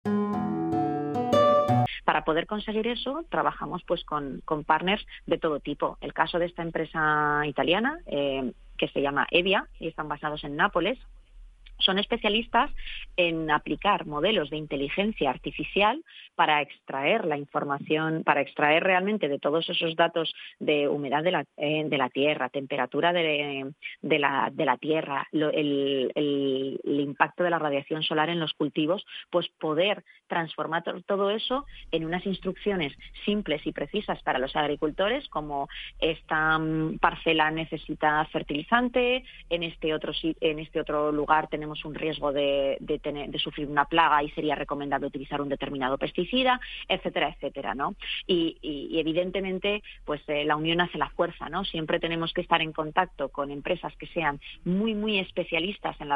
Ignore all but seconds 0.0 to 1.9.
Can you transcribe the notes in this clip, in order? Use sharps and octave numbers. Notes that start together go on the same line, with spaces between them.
G#3
E2
D3
B3
D5
B2